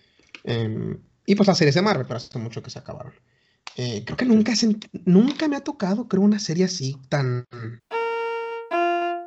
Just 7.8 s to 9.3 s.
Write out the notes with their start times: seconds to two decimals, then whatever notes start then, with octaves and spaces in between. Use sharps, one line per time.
7.91 A#4
8.71 F4